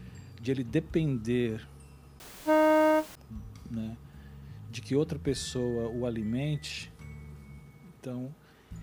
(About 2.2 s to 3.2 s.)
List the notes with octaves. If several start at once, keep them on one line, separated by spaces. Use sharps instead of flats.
D#4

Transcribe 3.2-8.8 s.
né, de que outra pessoa o alimente, então